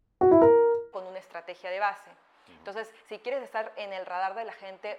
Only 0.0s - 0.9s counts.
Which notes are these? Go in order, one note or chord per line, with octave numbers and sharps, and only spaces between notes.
F#4
E4
A#4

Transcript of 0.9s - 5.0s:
con una estrategia de base. Entonces, si quieres estar en el radar de la gente